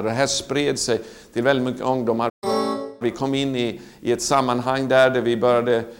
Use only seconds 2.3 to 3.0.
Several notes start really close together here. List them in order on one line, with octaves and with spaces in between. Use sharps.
G3 A3 C#4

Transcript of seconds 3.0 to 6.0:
Vi kom in i, i ett sammanhang där, där vi började